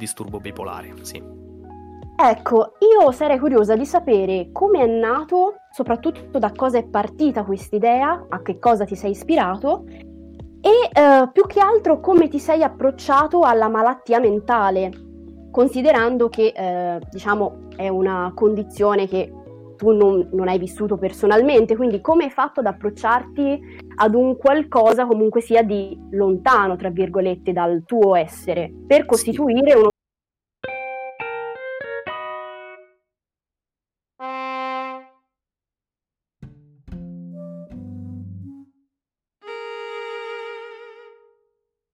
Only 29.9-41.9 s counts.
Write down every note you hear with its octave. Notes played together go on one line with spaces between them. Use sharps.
C5 G5
A#4 G5 A5
C5
A#4 C#5
F#4 D#5 B5 D#6
C4
D3
F3 C4
D5
G2 F3 B3
C#4
G#4 A#4